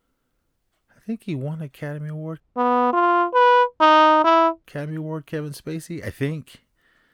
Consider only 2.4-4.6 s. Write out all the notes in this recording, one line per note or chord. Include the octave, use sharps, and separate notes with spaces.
B3
F4
B4
D#4
E4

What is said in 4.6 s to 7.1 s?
Academy Award, Kevin Spacey. I think.